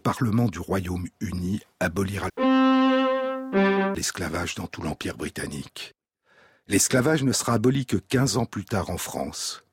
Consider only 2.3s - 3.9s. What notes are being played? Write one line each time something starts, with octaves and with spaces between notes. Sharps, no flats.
C4
G3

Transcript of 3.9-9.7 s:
l'esclavage dans tout l'Empire britannique. L'esclavage ne sera aboli que 15 ans plus tard en France,